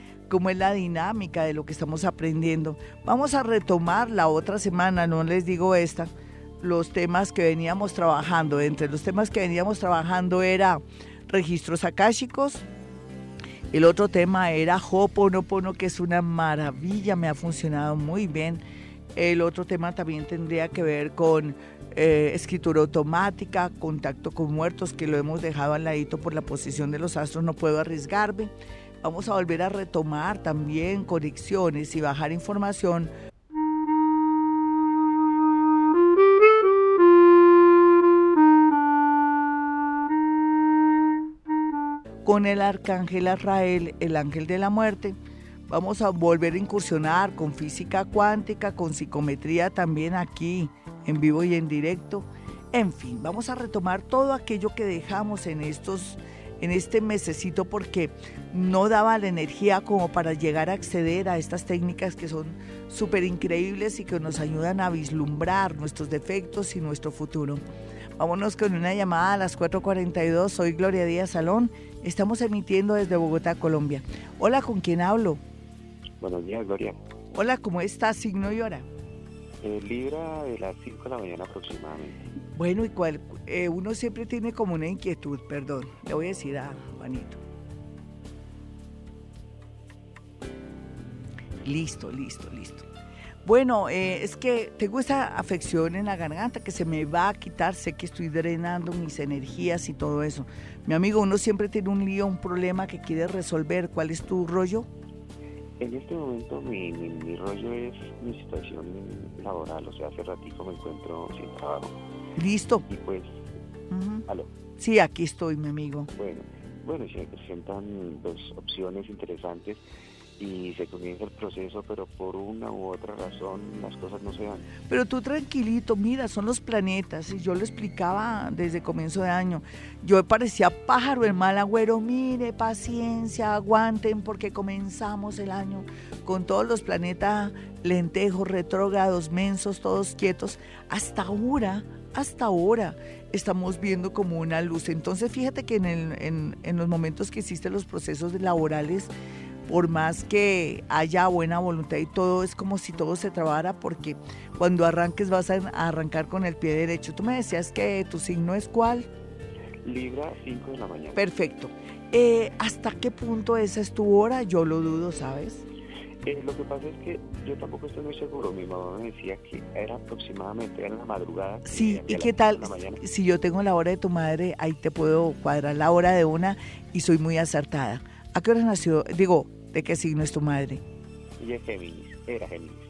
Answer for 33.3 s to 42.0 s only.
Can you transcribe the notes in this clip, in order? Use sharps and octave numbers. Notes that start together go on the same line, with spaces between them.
D#4
D#4
F4
G4
A4
G4
F4
F4
D#4
D4
D#4
D#4
D4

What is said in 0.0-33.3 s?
cómo es la dinámica de lo que estamos aprendiendo. Vamos a retomar la otra semana, no les digo esta, los temas que veníamos trabajando. Entre los temas que veníamos trabajando era registros akáshicos, el otro tema era Hoponopono, que es una maravilla, me ha funcionado muy bien el otro tema también tendría que ver con eh, escritura automática, contacto con muertos, que lo hemos dejado al ladito por la posición de los astros, no puedo arriesgarme. Vamos a volver a retomar también conexiones y bajar información